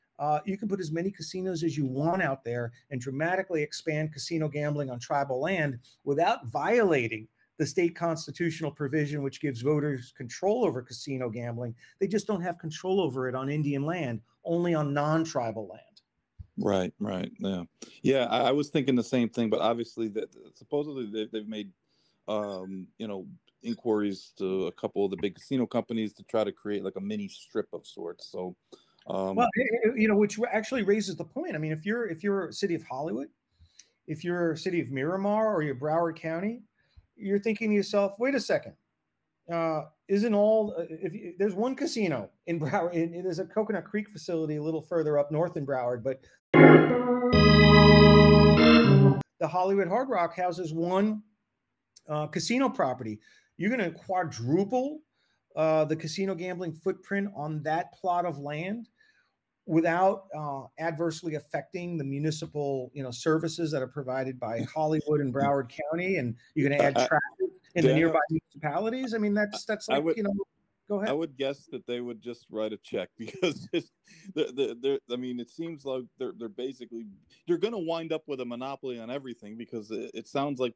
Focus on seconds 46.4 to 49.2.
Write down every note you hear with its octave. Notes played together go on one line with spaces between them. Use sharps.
D#3 C4 C#4 F4 F#4 G#4
B3
D#2 G#3 B5 D#6
A#3 D#4 A4 C6 E6 F6
C#3 G3